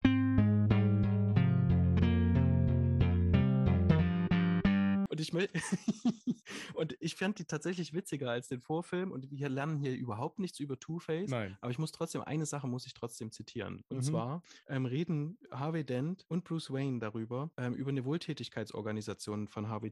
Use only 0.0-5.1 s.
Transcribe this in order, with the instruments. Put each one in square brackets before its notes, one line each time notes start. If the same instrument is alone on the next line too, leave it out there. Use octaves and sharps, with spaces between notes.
[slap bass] G#2 C4
G#2 G#3
G#2 G3
G#2
C3 F3
F2
G#3
F2 A#3
C3
F2
F2
C3 G3
F2
D#3
G2 F3
G2 F3
G2 G3